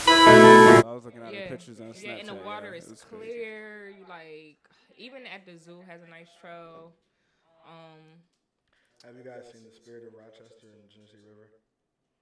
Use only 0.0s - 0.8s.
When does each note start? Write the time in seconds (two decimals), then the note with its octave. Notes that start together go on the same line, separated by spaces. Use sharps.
0.07 E4 B5
0.26 B2 A3 D#4
0.44 A4 G5
0.66 G2 A#2 D3